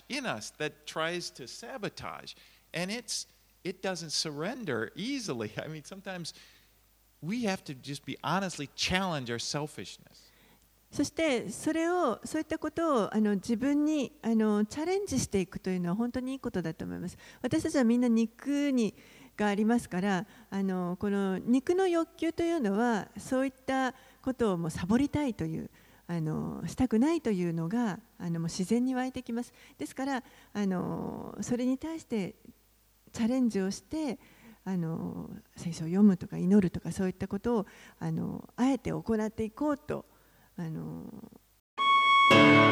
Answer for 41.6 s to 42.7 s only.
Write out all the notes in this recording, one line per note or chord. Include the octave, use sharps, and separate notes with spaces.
C#6
A2 D3 A3 C5 C#5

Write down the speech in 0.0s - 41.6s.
in us that tries to sabotage. And it's, it doesn't surrender easily. I mean, sometimes we have to just be honestly challenge our selfishness. そしてそれをそういったことをあの自分にあのチャレンジしていくというのは本当にいいことだと思います。私たちはみんな肉にがありますからあのこの肉の欲求というのはそういったことをもうサボりたいというあのしたくないというのがあのもう自然に湧いてきます。ですからあのそれに対してチャレンジをしてあの聖書を読むとか祈るとかそういったことをあのあえて行っていこうとあの